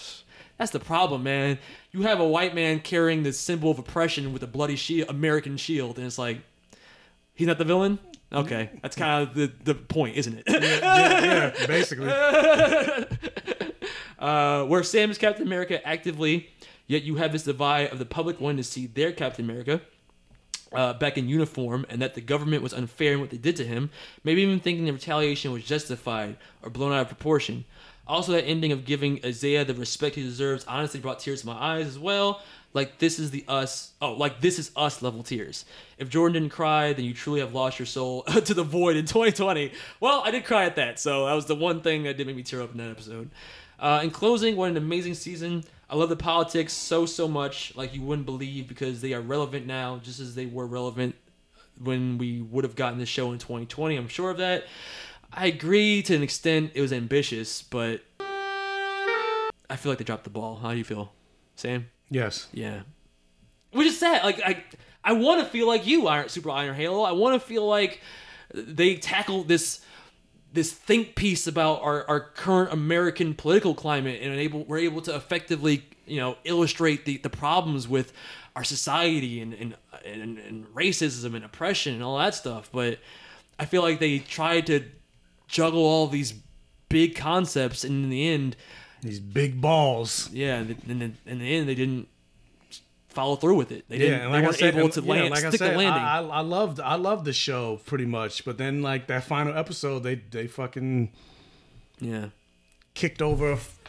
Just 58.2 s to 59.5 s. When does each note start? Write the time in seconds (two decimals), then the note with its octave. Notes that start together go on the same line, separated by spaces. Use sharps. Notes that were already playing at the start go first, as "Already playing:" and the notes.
Already playing: G4
59.07 A#4
59.14 A4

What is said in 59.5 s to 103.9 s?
I feel like they dropped the ball. How do you feel, Sam? Yes. Yeah. Which is sad. Like I, I want to feel like you, Iron Super Iron Halo. I want to feel like they tackled this this think piece about our, our current American political climate and able we're able to effectively you know illustrate the, the problems with our society and and, and and racism and oppression and all that stuff. But I feel like they tried to juggle all these big concepts and in the end These big balls. yeah in the, in the end they didn't follow through with it they didn't Yeah, and they like I weren't said, able to yeah, land like I stick said, the landing I, I, loved, I loved the show pretty much, but then like that final episode, they they fucking yeah kicked over